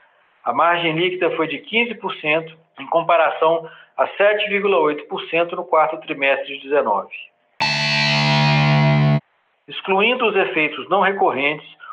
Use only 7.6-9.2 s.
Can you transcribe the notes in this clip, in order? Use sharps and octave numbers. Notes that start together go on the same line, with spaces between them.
D2 A5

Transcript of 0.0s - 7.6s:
A margem líquida foi de 15% em comparação a 7,8% no quarto trimestre de 19.